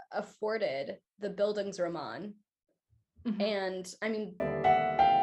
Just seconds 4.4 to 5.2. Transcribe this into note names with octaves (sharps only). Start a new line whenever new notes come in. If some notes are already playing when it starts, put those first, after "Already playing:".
Already playing: D#2 D3 G3 B3 D5 E5
E5 F#5
F5 G5